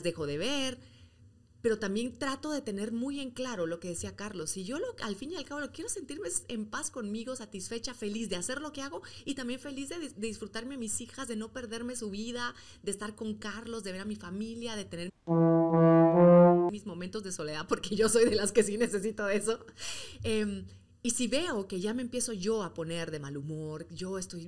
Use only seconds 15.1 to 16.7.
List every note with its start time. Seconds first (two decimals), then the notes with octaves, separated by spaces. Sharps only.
15.29 E3
15.72 E3
16.14 F3